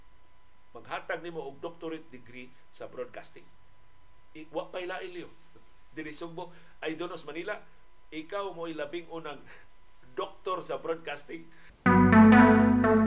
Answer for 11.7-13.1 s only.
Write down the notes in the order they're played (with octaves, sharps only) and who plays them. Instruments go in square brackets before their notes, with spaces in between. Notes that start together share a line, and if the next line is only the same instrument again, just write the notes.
[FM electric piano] G1 G2 F#3 [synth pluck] B3
[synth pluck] A3
B3
A3
A3